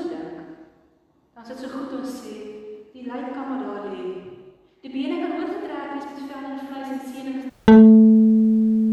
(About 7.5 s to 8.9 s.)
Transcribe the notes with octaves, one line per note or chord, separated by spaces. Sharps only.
A3